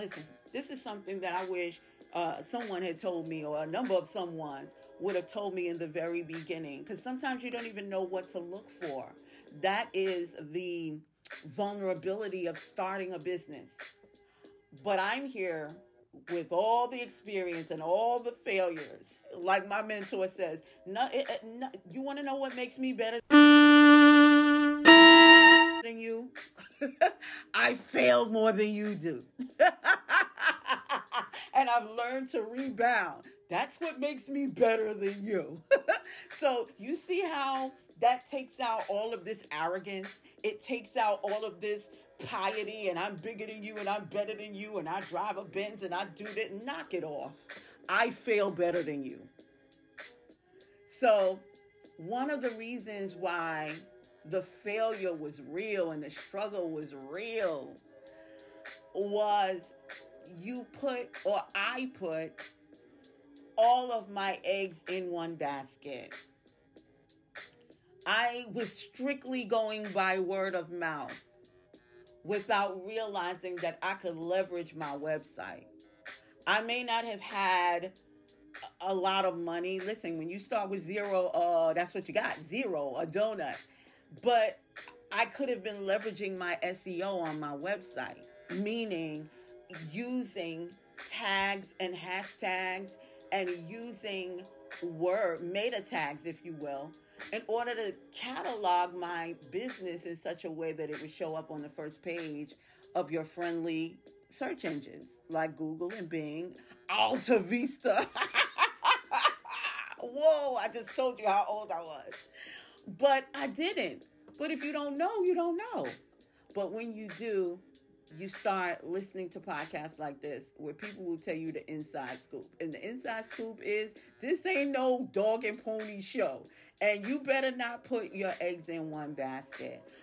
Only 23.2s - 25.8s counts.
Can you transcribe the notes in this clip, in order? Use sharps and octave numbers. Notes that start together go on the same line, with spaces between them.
D4
E4 A#5